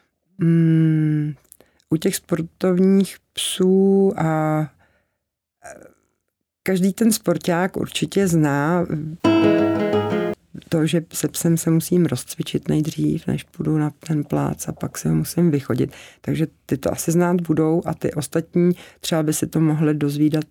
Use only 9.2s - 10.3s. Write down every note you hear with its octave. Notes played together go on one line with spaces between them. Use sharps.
G#2 E4
E3 G#3
G#2
E3 G#3
G#2 G#4
F3 G#3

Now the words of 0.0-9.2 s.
mm, u těch sportovních psů a každý ten sporták určitě zná